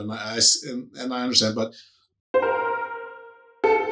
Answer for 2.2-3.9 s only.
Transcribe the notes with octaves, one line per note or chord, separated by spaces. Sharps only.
C5
A#4
A4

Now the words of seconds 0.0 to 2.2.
And I, and, and I understand, but